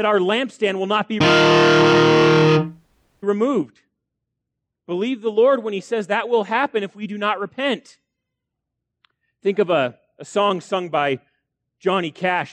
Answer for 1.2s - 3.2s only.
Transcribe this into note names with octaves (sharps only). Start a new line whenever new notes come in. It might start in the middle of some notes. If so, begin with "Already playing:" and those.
D#3 F4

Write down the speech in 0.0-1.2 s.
our lampstand will not be